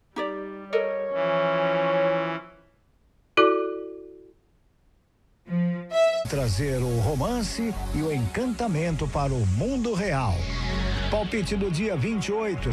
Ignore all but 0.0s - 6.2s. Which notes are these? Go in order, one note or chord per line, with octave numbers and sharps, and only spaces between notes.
G3 D#4 G4 D5
A4 A#4 C#5 D#5
E3 F3 C#4
E4 F#4 A4 D5
F3
E5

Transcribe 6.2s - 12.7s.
trazer o romance e o encantamento para o mundo real. Palpite do dia 28,